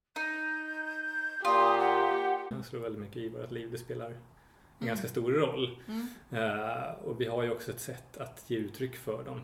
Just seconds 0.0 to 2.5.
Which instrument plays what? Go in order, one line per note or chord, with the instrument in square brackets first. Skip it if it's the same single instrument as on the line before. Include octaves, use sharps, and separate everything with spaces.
[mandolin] D#4 [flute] G6
[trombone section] A#2 A#3 [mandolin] F4 [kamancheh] G4 [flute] D#6
[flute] F#5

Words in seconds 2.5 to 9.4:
känslor väldigt mycket i vårt liv. Det spelar en Mm. ganska stor roll. Mm. Eh, och vi har ju också ett sätt att ge uttryck för dem.